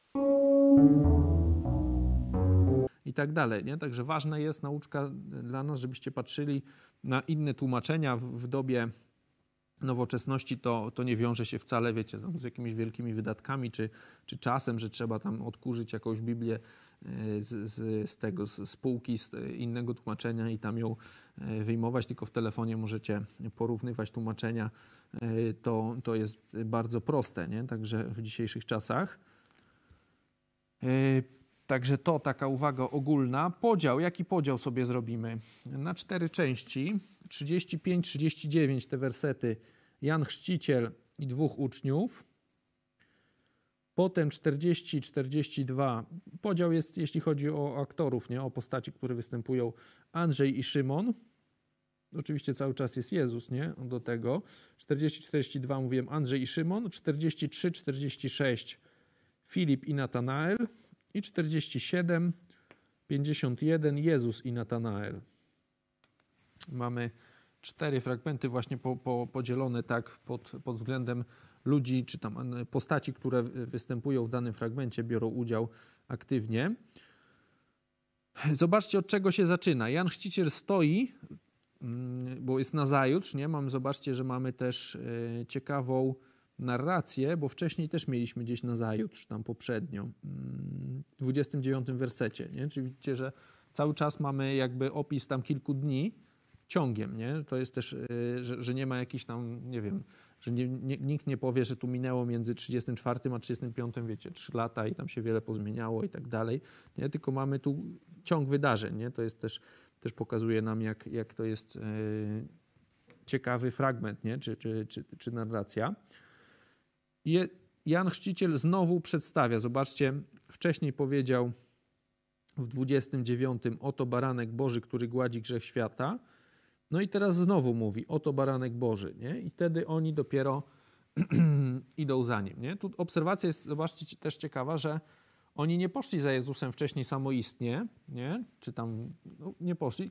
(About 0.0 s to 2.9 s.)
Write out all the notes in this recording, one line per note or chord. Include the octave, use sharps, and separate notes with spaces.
C#4
D3
E2
B1
F#2
C3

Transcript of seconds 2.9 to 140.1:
i tak dalej. Nie? Także ważna jest nauczka dla nas, żebyście patrzyli na inne tłumaczenia w, w dobie nowoczesności to, to nie wiąże się wcale, wiecie, z jakimiś wielkimi wydatkami czy, czy czasem, że trzeba tam odkurzyć jakąś Biblię e, z, z, z tego, z spółki, z innego tłumaczenia i tam ją e, wyjmować, tylko w telefonie możecie porównywać tłumaczenia. E, to, to jest bardzo proste, nie? Także w dzisiejszych czasach. Także to taka uwaga ogólna. Podział, jaki podział sobie zrobimy? Na cztery części. 35-39 te wersety. Jan Chrzciciel i dwóch uczniów. Potem 40-42. Podział jest, jeśli chodzi o aktorów, nie o postaci, które występują. Andrzej i Szymon. Oczywiście cały czas jest Jezus, nie? Do tego. 40-42 mówiłem Andrzej i Szymon. 43-46 Filip i Natanael i 47, 51 Jezus i Natanael. Mamy cztery fragmenty właśnie po, po, podzielone tak pod, pod względem ludzi, czy tam postaci, które występują w danym fragmencie, biorą udział aktywnie. Zobaczcie, od czego się zaczyna. Jan Chrzciciel stoi, mm, bo jest na zajutrz, nie? Mamy, zobaczcie, że mamy też e, ciekawą narrację, bo wcześniej też mieliśmy gdzieś na zajutrz, tam poprzednio, mm, w 29 wersecie, nie? Czyli widzicie, że cały czas mamy jakby opis tam kilku dni ciągiem, nie? To jest też, e, że, że nie ma jakichś tam, nie wiem, że nie, nie, nikt nie powie, że tu minęło między 34 a 35, wiecie, 3 lata i tam się wiele pozmieniało i tak dalej, nie? Tylko mamy tu ciąg wydarzeń, nie? To jest też, też pokazuje nam, jak, jak to jest e, ciekawy fragment, nie? Czy, czy, czy, czy narracja. Jan Chrzciciel znowu przedstawia, zobaczcie, wcześniej powiedział w 29, oto baranek Boży, który gładzi grzech świata, no i teraz znowu mówi, oto baranek Boży, nie? I wtedy oni dopiero idą za nim, nie? Tu obserwacja jest, zobaczcie, też ciekawa, że oni nie poszli za Jezusem wcześniej samoistnie, nie? Czy tam no, nie poszli.